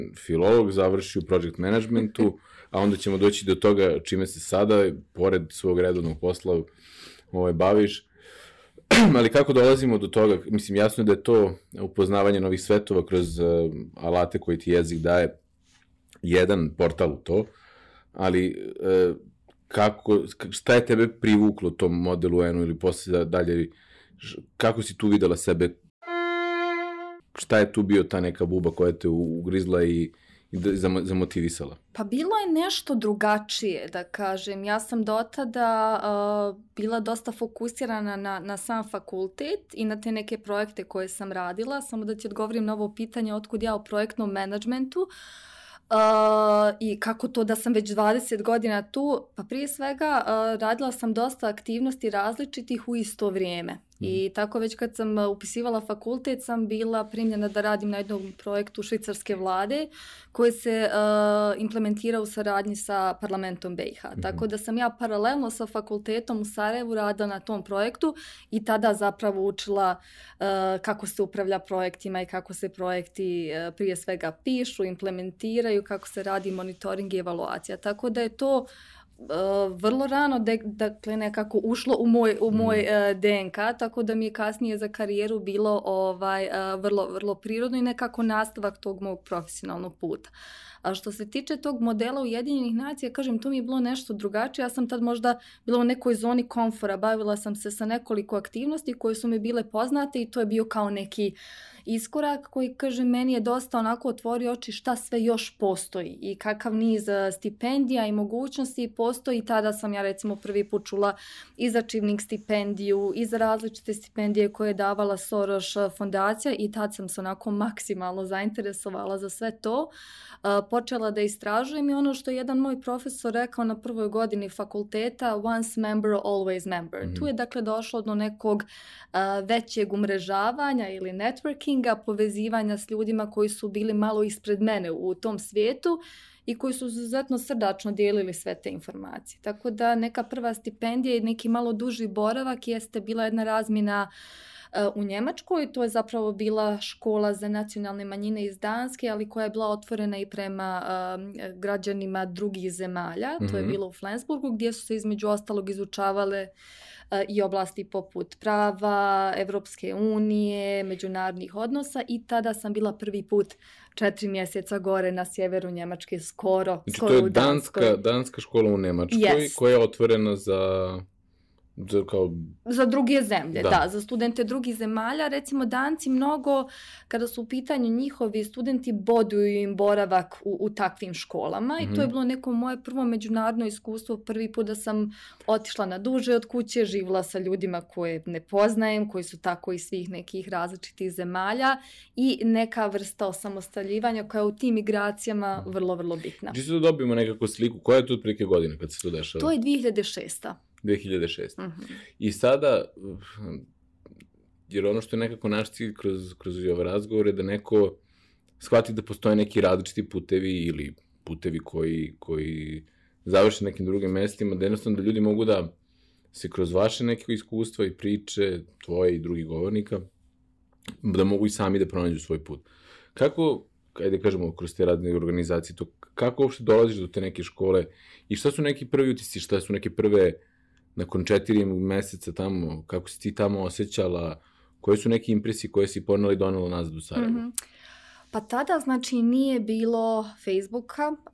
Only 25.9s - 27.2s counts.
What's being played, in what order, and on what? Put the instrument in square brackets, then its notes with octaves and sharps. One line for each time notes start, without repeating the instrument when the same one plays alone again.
[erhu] F4